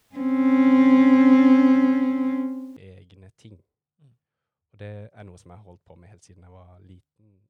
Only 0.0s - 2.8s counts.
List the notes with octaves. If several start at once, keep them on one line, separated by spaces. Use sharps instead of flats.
C4 C#4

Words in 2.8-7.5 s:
egne ting. Mm. Og det er noe som jeg har holdt på med helt siden jeg var liten,